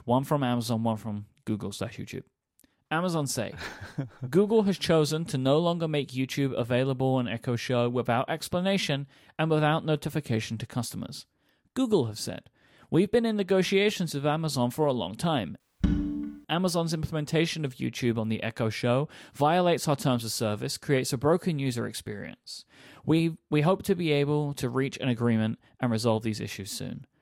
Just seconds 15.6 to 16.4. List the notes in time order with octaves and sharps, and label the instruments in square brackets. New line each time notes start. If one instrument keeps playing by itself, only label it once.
[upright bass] A3 D4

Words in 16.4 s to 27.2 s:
Amazon's implementation of YouTube on the Echo Show violates our terms of service, creates a broken user experience. We we hope to be able to reach an agreement and resolve these issues soon.